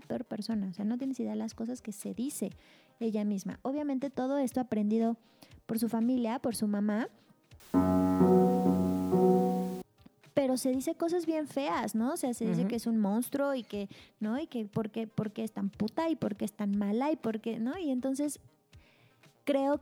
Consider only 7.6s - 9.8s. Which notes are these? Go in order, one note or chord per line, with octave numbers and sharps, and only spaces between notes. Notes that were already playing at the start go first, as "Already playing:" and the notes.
F#2
F#3 B3 F#4
F#2
F#3 B3 F#4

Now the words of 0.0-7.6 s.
peor persona. O sea, no tienes idea de las cosas que se dice ella misma. Obviamente todo esto aprendido por su familia, por su mamá,